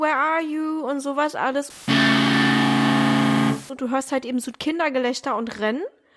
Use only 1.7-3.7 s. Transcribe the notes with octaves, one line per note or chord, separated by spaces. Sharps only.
C#3 A3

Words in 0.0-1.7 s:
Where are you? Und sowas alles.